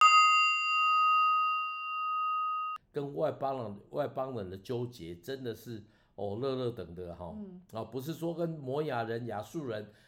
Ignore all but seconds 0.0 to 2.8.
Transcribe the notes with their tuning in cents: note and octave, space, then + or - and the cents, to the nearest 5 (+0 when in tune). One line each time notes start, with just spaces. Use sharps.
D#6 +10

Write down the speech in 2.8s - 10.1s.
跟外邦人外邦人的纠结，真的是哦乐乐等的哈，啊不是说跟摩亚人亚述人